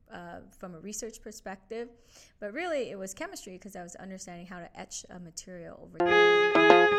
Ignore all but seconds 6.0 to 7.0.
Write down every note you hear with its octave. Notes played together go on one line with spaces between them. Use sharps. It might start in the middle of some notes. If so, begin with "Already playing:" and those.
Already playing: F3
G#4
E3 G#4
F3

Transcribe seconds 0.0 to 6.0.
uh, from a research perspective, but really it was chemistry because I was understanding how to etch a material over